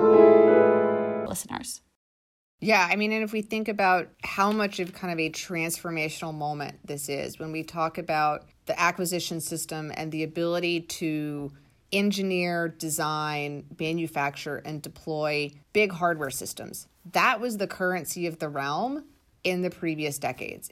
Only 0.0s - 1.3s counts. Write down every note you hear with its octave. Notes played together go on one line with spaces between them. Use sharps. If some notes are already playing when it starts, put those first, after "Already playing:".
Already playing: A2 E3 G#3 F4 A4
E4 G#4
A2 E3 G#3 G#4 B4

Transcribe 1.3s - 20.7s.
listeners. Yeah, I mean, and if we think about how much of kind of a transformational moment this is, when we talk about the acquisition system and the ability to engineer, design, manufacture, and deploy big hardware systems, that was the currency of the realm in the previous decades.